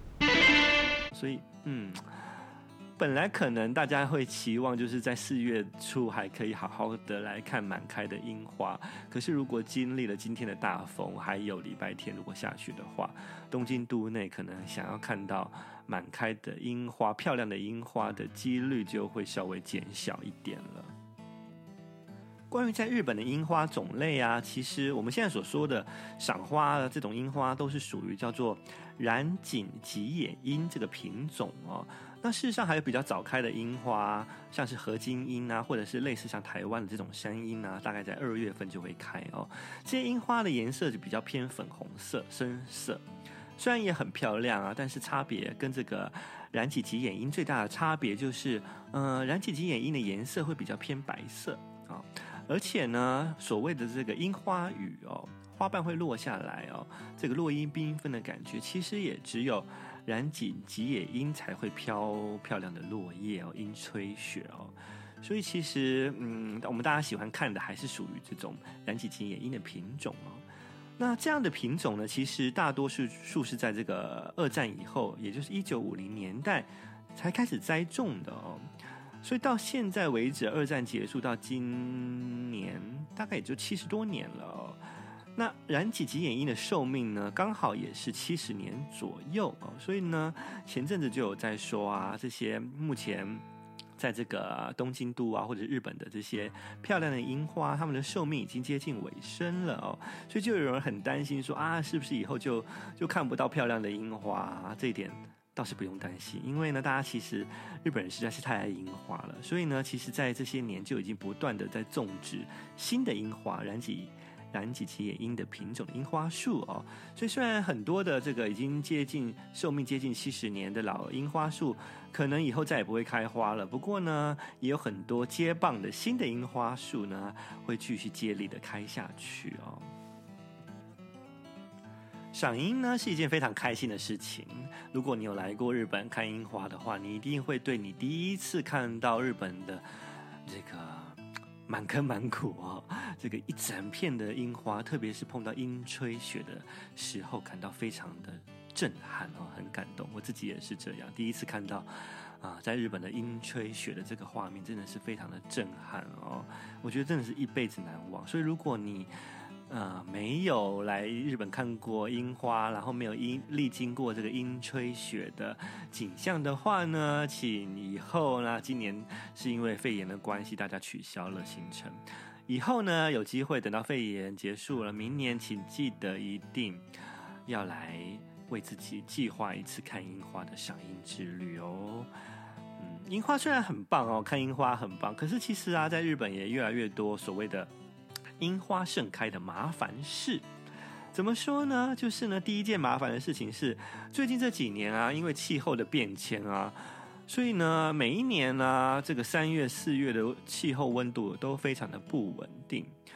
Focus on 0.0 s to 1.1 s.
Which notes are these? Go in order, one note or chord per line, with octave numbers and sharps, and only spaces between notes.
D4
B4
E4
C5
D4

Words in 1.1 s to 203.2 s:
所以，嗯，本来可能大家会期望就是在四月初还可以好好的来看满开的樱花，可是如果经历了今天的大风，还有礼拜天如果下雪的话，东京都内可能想要看到满开的樱花、漂亮的樱花的几率就会稍微减小一点了。关于在日本的樱花种类啊，其实我们现在所说的赏花的这种樱花，都是属于叫做染井吉野樱这个品种哦。那事实上还有比较早开的樱花，像是合金樱啊，或者是类似像台湾的这种山樱啊，大概在二月份就会开哦。这些樱花的颜色就比较偏粉红色、深色，虽然也很漂亮啊，但是差别跟这个染井吉眼樱最大的差别就是，嗯、呃，染井吉眼樱的颜色会比较偏白色啊。而且呢，所谓的这个樱花雨哦，花瓣会落下来哦，这个落英缤纷的感觉，其实也只有染井吉野樱才会飘漂亮的落叶哦，樱吹雪哦。所以其实，嗯，我们大家喜欢看的还是属于这种染井吉野樱的品种哦。那这样的品种呢，其实大多数数是在这个二战以后，也就是一九五零年代才开始栽种的哦。所以到现在为止，二战结束到今年，大概也就七十多年了。那染井吉野樱的寿命呢，刚好也是七十年左右哦。所以呢，前阵子就有在说啊，这些目前在这个东京都啊，或者日本的这些漂亮的樱花，它们的寿命已经接近尾声了哦。所以就有人很担心说啊，是不是以后就就看不到漂亮的樱花啊？这一点。倒是不用担心，因为呢，大家其实日本人实在是太爱樱花了，所以呢，其实，在这些年就已经不断的在种植新的樱花，染井染井吉野樱的品种的樱花树哦。所以，虽然很多的这个已经接近寿命接近七十年的老樱花树，可能以后再也不会开花了，不过呢，也有很多接棒的新的樱花树呢，会继续接力的开下去哦。赏樱呢是一件非常开心的事情。如果你有来过日本看樱花的话，你一定会对你第一次看到日本的这个满坑满谷哦，这个一整片的樱花， 特别是碰到樱吹雪的时候，感到非常的震撼哦，很感动。我自己也是这样，第一次看到啊，在日本的樱吹雪的这个画面，真的是非常的震撼哦。我觉得真的是一辈子难忘。所以如果你呃，没有来日本看过樱花，然后没有经历经过这个樱吹雪的景象的话呢，请以后呢，今年是因为肺炎的关系，大家取消了行程。以后呢，有机会等到肺炎结束了，明年请记得一定要来为自己计划一次看樱花的赏樱之旅哦。嗯，樱花虽然很棒哦，看樱花很棒，可是其实啊，在日本也越来越多所谓的。樱花盛开的麻烦事，怎么说呢？就是呢，第一件麻烦的事情是，最近这几年啊，因为气候的变迁啊，所以呢，每一年呢、这个三月、四月的气候温度都非常的不稳定。